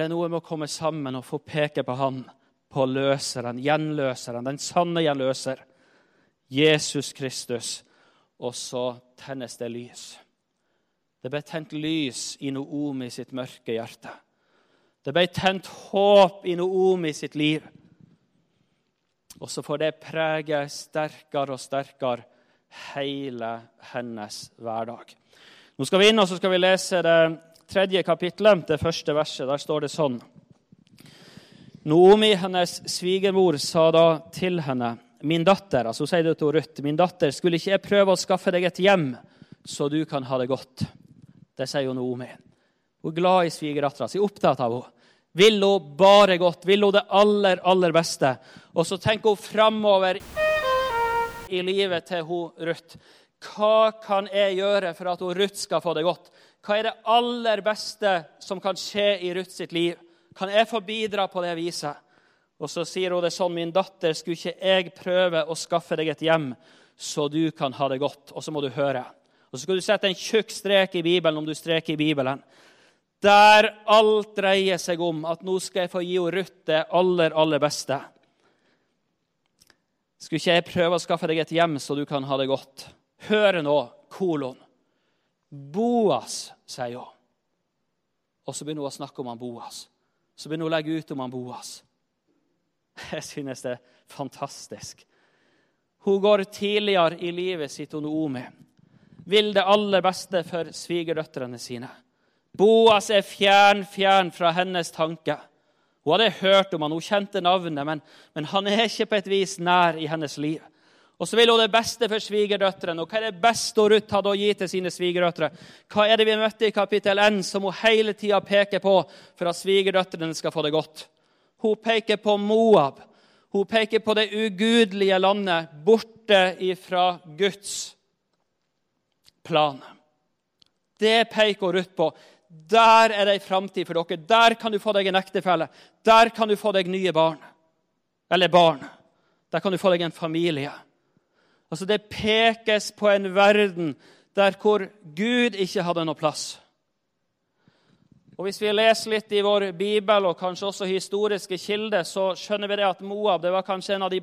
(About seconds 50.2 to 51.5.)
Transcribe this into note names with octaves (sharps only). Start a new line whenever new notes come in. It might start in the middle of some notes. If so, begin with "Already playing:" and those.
D#5
C5
A#4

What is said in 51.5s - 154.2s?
i livet til hun Ruth. Hva kan jeg gjøre for at hun Ruth skal få det godt? Hva er det aller beste som kan skje i Ruth sitt liv? Kan jeg få bidra på det viset? Og så sier hun det sånn, min datter, skulle ikke jeg prøve å skaffe deg et hjem, så du kan ha det godt? Og så må du høre. Og så skal du sette en tjukk strek i Bibelen om du streker i Bibelen der alt dreier seg om at nå skal jeg få gi Ruth det aller, aller beste. Skulle ikke jeg prøve å skaffe deg et hjem så du kan ha det godt? Hør nå, kolon. Boas, sier hun. Og så begynner hun å snakke om han Boas. Så begynner hun å legge ut om han Boas. Jeg synes det er fantastisk. Hun går tidligere i livet sitt Noomi. Vil det aller beste for svigerdøtrene sine. Boas er fjern, fjern fra hennes tanke. Hun hadde hørt om han, hun kjente navnet, men, men, han er ikke på et vis nær i hennes liv. Og så vil hun det beste for svigerdøtrene. Og hva er det beste Ruth hadde å gi til sine svigerdøtre? Hva er det vi møtte i kapittel 1, som hun hele tida peker på for at svigerdøtrene skal få det godt? Hun peker på Moab. Hun peker på det ugudelige landet borte ifra Guds plan. Det peker Ruth på. Der er det ei framtid for dere. Der kan du få deg en ektefelle. Der kan du få deg nye barn. Eller barn. Der kan du få deg en familie. Altså Det pekes på en verden der hvor Gud ikke hadde noe plass. Og Hvis vi leser litt i vår bibel og kanskje også historiske kilder, så skjønner vi det at Moab det var kanskje en av de